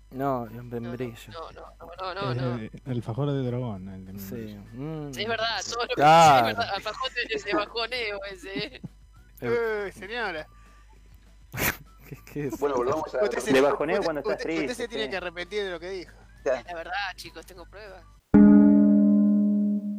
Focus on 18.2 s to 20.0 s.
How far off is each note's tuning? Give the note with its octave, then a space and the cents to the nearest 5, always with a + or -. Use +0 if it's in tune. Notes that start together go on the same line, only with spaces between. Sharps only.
G#3 -10 D4 -35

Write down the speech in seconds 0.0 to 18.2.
No, No, membrillo. No, no, no, no, no. no. El fajor de dragón. El de Sí. mm. Es verdad, todo lo que Claro. es verdad. Alfajor de ese bajoneo ese. Uy, señora. ¿Qué, qué es? Bueno, volvamos a. Usted se, Le bajoneo usted- cuando estás usted- usted triste, se tiene sí. que arrepentir de lo que dijo. La verdad, chicos, tengo pruebas.